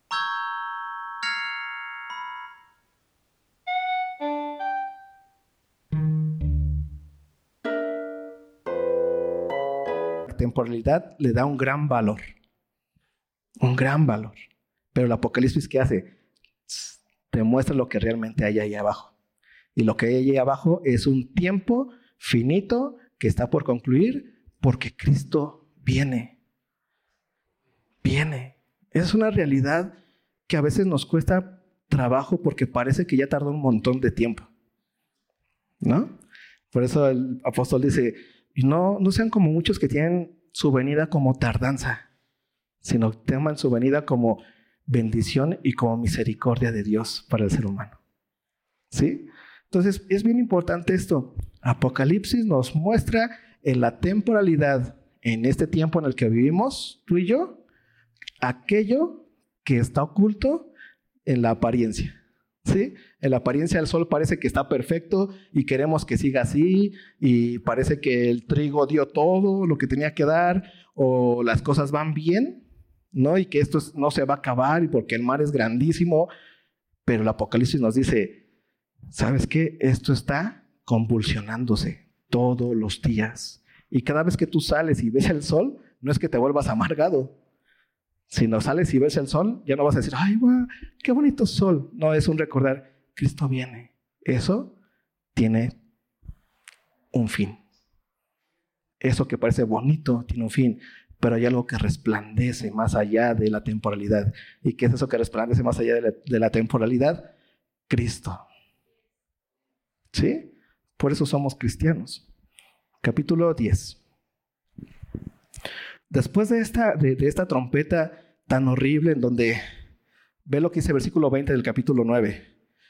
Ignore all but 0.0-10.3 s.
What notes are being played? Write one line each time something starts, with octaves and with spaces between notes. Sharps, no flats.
A#5 C#6 E6 G6 G#6 G7
F6 G#6 A#6 C7 C#7 F7
B5
F#5
D4
G5
D#3
D2
D4 A#4 E5
F2 B4 C5
C#3 B5
E2 G#4 B4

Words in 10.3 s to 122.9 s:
temporalidad le da un gran valor. Un gran valor. Pero el Apocalipsis, ¿qué hace? Te muestra lo que realmente hay ahí abajo. Y lo que hay ahí abajo es un tiempo finito que está por concluir porque Cristo viene. Viene. Es una realidad que a veces nos cuesta trabajo porque parece que ya tardó un montón de tiempo. ¿No? Por eso el apóstol dice, no, no sean como muchos que tienen su venida como tardanza, sino teman su venida como bendición y como misericordia de Dios para el ser humano. ¿Sí? Entonces, es bien importante esto. Apocalipsis nos muestra en la temporalidad, en este tiempo en el que vivimos, tú y yo, aquello que está oculto en la apariencia. ¿Sí? En la apariencia del sol parece que está perfecto y queremos que siga así y parece que el trigo dio todo lo que tenía que dar o las cosas van bien, ¿no? Y que esto no se va a acabar y porque el mar es grandísimo, pero el Apocalipsis nos dice, ¿sabes qué? Esto está convulsionándose todos los días. Y cada vez que tú sales y ves el sol, no es que te vuelvas amargado, si no sales y ves el sol, ya no vas a decir, ay, qué bonito sol. No, es un recordar, Cristo viene. Eso tiene un fin. Eso que parece bonito tiene un fin, pero hay algo que resplandece más allá de la temporalidad. ¿Y qué es eso que resplandece más allá de la, de temporalidad? Cristo. ¿Sí? Por eso somos cristianos. Capítulo 10. Después de esta, de, esta trompeta tan horrible en donde ve lo que dice el versículo 20 del capítulo 9.